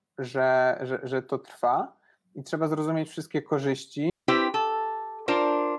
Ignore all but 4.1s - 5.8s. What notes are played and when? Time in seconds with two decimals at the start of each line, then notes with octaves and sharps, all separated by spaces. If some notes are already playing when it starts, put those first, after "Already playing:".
4.28 C4 E4 G4 B4 C5
4.54 A4
5.28 D4 F4 A#4 C5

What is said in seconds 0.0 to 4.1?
że, że, że to trwa i trzeba zrozumieć wszystkie korzyści.